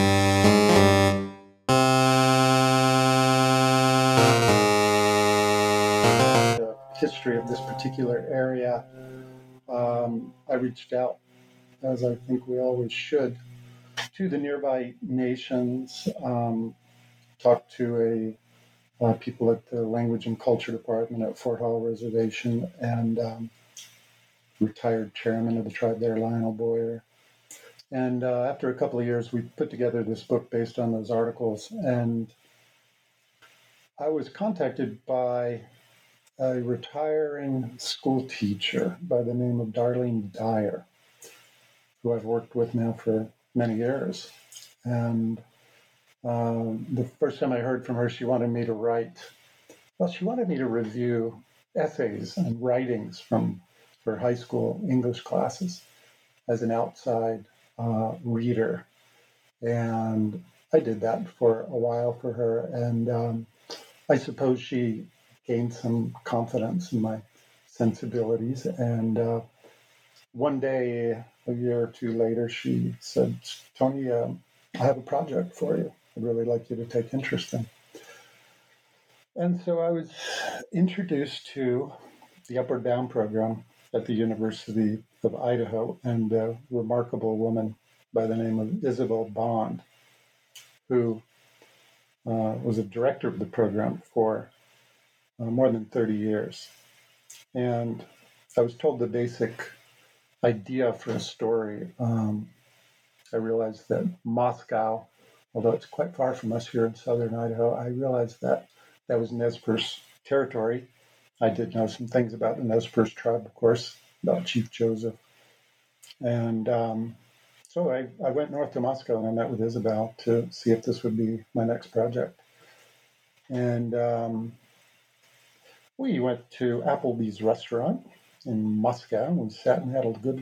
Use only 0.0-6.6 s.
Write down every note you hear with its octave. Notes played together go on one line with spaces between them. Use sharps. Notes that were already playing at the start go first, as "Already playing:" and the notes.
Already playing: G2 G3
G#2 G#3
F3
G2 G3
C3 C4
A#2 A#3
A#3
G#2 G#3
A#2 A#3
C3 C4
A#2 A#3